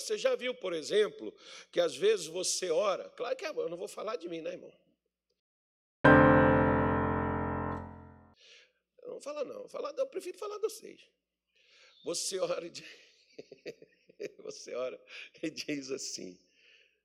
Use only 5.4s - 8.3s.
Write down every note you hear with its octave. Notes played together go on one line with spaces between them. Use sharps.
F1 D3 C4 G6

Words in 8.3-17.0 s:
Eu não vou falar, não. Eu, falar, eu prefiro falar de vocês. Você ora e diz, você ora e diz assim: